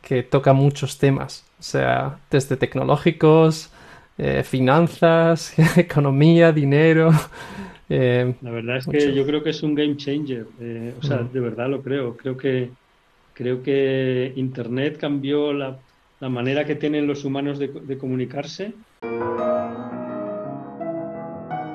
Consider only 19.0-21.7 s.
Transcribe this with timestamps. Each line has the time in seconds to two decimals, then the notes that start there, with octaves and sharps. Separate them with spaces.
19.02 A#2 A#4
19.20 A#1 B4
19.38 A#3 D#5
19.56 A#1
19.74 B2
19.91 B1
20.09 G#3 D#5
20.26 B1 D#5
20.44 C#3
20.62 C#2
20.79 E3 E5
20.97 C#2
21.14 E2
21.33 E1
21.51 D#3 F#5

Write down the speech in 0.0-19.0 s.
que toca muchos temas, o sea, desde tecnológicos, eh, finanzas, economía, dinero. Eh, la verdad es que yo creo que es un game changer. Eh, o sea, de verdad lo creo. Creo que creo que Internet cambió la, manera que tienen los humanos de, comunicarse.